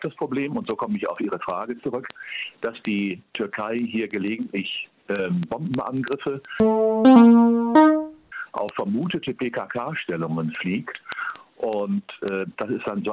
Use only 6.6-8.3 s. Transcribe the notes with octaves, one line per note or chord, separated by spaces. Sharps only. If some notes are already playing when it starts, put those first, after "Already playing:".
Already playing: A3
C4
A#3
D#4